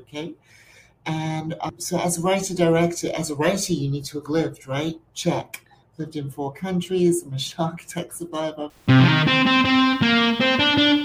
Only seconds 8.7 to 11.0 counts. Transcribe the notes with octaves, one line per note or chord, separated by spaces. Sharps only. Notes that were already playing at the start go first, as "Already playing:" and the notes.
C3
F3
D#3
C4
C4
C4
A#3
C4
D4
D4